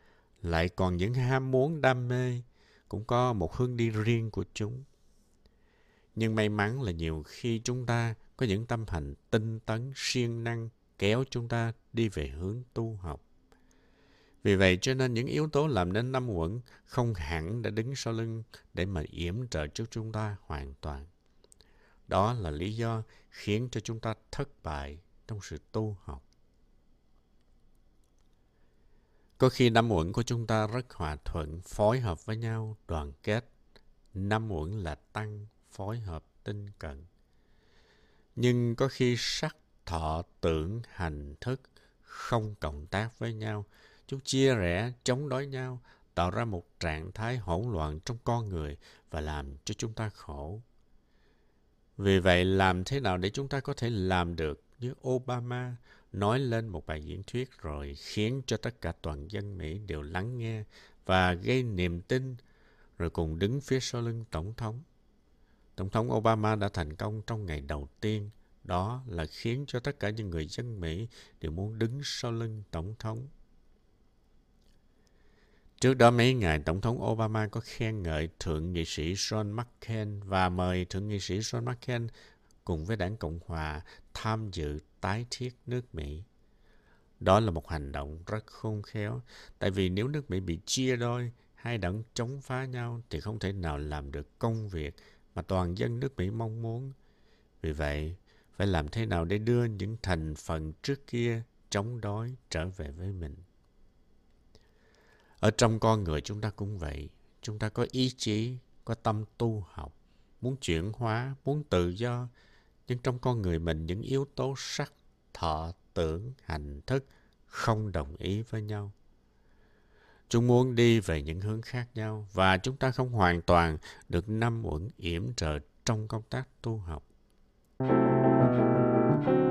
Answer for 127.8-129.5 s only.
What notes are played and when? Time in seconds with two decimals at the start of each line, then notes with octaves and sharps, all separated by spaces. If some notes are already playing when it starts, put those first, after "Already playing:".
Already playing: C3
127.89 F#3 A3 C4 E4
128.06 C3
128.23 F#3 A3 C4 E4
128.40 B2
128.58 A3 E4 G4
128.75 B2
128.93 A3 E4 G4
129.09 D3
129.26 F#3 C4 F#4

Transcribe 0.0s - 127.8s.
Lại còn những ham muốn đam mê cũng có một hướng đi riêng của chúng. Nhưng may mắn là nhiều khi chúng ta có những tâm hành tinh tấn, siêng năng kéo chúng ta đi về hướng tu học. Vì vậy cho nên những yếu tố làm nên năm quẩn không hẳn đã đứng sau lưng để mà yểm trợ cho chúng ta hoàn toàn. Đó là lý do khiến cho chúng ta thất bại trong sự tu học. Có khi năm uẩn của chúng ta rất hòa thuận, phối hợp với nhau, đoàn kết. Năm uẩn là tăng, phối hợp, tinh cận. Nhưng có khi sắc, thọ, tưởng, hành, thức không cộng tác với nhau. Chúng chia rẽ, chống đối nhau, tạo ra một trạng thái hỗn loạn trong con người và làm cho chúng ta khổ. Vì vậy, làm thế nào để chúng ta có thể làm được như Obama nói lên một bài diễn thuyết rồi khiến cho tất cả toàn dân Mỹ đều lắng nghe và gây niềm tin rồi cùng đứng phía sau lưng Tổng thống. Tổng thống Obama đã thành công trong ngày đầu tiên, đó là khiến cho tất cả những người dân Mỹ đều muốn đứng sau lưng Tổng thống. Trước đó mấy ngày, Tổng thống Obama có khen ngợi Thượng nghị sĩ John McCain và mời Thượng nghị sĩ John McCain cùng với đảng Cộng Hòa tham dự tái thiết nước Mỹ. Đó là một hành động rất khôn khéo, tại vì nếu nước Mỹ bị chia đôi, hai đảng chống phá nhau thì không thể nào làm được công việc mà toàn dân nước Mỹ mong muốn. Vì vậy, phải làm thế nào để đưa những thành phần trước kia chống đói trở về với mình. Ở trong con người chúng ta cũng vậy. chúng ta có ý chí, có tâm tu học, muốn chuyển hóa, muốn tự do, nhưng trong con người mình những yếu tố sắc, thọ, tưởng, hành thức không đồng ý với nhau. Chúng muốn đi về những hướng khác nhau và chúng ta không hoàn toàn được năm uẩn yểm trợ trong công tác tu học.